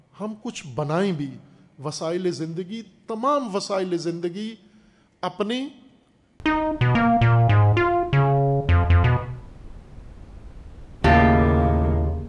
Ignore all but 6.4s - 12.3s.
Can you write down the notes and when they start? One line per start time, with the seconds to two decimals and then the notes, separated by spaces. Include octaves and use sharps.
6.46 D#4
6.81 B2
6.95 A#3
7.21 A#2
7.49 G#2
7.77 F4
8.13 C#3
8.69 F2
8.90 F2
9.04 B2
11.04 D#2 A2 C#3 A#3 F4 G4